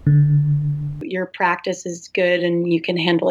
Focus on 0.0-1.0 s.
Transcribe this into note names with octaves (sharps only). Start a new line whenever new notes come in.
D3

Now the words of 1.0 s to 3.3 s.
your practice is good and you can handle